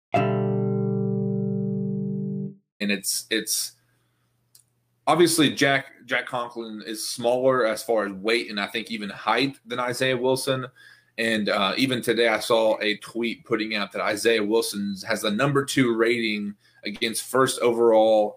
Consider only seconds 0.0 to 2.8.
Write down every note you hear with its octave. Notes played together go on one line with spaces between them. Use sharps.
B2 D3 G3 E5 F5